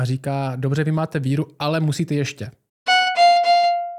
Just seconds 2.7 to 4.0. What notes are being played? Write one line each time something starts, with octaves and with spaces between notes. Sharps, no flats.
F#5
F5
F5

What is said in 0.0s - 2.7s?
říká, dobře, vy máte víru, ale musíte ještě.